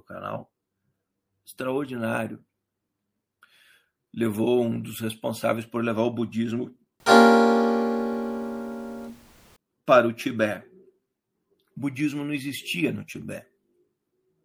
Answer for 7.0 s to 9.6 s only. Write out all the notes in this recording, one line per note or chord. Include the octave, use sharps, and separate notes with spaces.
A#3 C#4 D4 F4 G4 A#4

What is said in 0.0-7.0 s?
canal. Extraordinário levou um dos responsáveis por levar o budismo